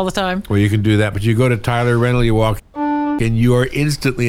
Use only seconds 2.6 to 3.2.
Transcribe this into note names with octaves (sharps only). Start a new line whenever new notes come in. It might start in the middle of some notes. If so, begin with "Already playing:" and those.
D4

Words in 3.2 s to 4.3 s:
in, you are instantly